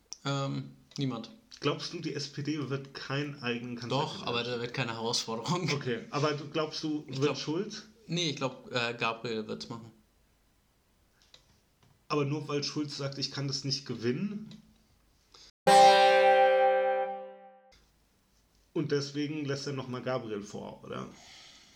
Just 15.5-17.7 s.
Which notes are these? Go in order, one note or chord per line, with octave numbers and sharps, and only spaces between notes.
G3 C4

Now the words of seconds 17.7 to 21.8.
Und deswegen lässt er nochmal Gabriel vor, oder?